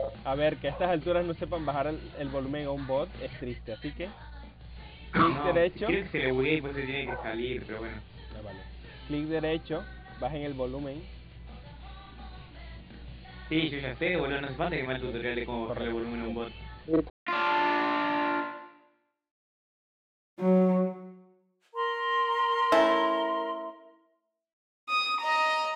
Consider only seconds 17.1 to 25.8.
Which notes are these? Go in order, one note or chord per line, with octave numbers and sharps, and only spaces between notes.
D4 F4
F#3
A#4 A#5 C6
A3 C#4 E4
D#6
D#5 A#5